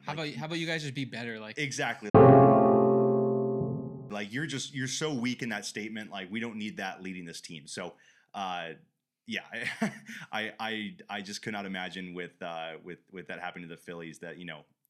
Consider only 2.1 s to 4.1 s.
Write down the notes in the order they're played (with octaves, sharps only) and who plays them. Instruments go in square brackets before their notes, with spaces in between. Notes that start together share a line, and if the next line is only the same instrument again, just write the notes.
[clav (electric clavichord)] C3 A3 C#4 F4 G4 G#4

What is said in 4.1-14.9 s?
Like you're just you're so weak in that statement. Like we don't need that leading this team. So uh yeah, I I I just could not imagine with uh with with that happening to the Phillies that, you know,